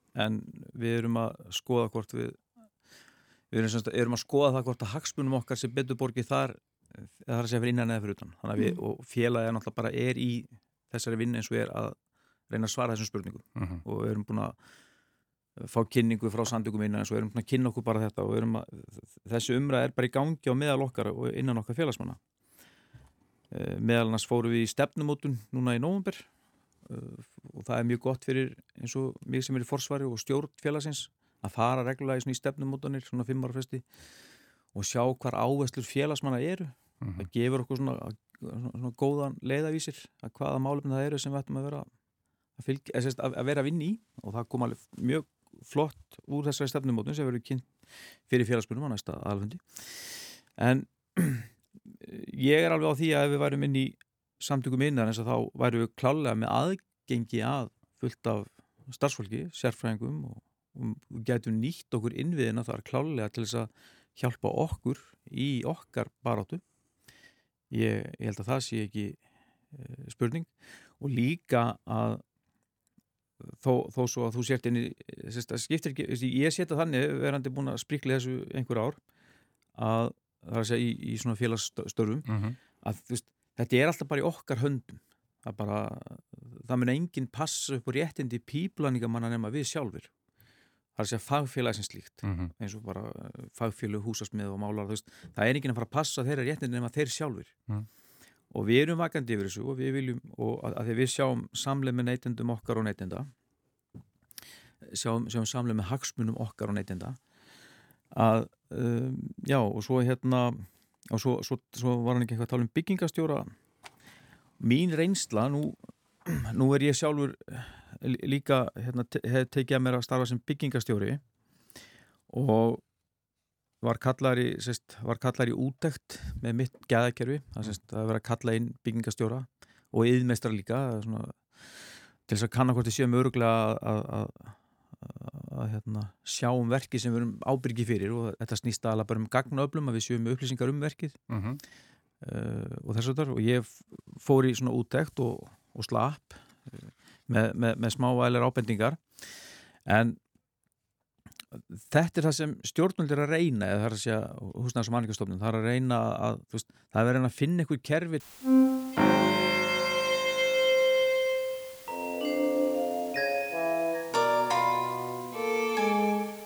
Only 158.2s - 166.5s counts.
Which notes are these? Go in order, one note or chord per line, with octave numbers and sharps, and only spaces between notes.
C4
G#1 F#3 C5 G5
F2 B4 A#5
D4 C5
F5
C#3 G#6 A#6 D#7
E3
B2 A#4 D5
B2 F4 B5
A#3 A4 D6
G#3 G#5